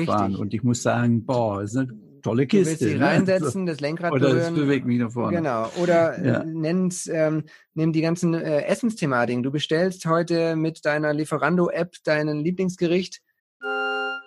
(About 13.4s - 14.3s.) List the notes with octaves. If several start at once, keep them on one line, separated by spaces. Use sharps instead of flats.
C4 G#4 F6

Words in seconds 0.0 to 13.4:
richtig. fahren und ich muss sagen, boah, ist eine tolle Kiste. Du willst dich ne? reinsetzen, das Lenkrad Oder berühren. es bewegt mich nach vorne. Genau. Oder Ja. äh, nenn's, ähm, nimm die ganzen äh, Essensthematiken. Du bestellst heute mit deiner Lieferando-App dein Lieblingsgericht.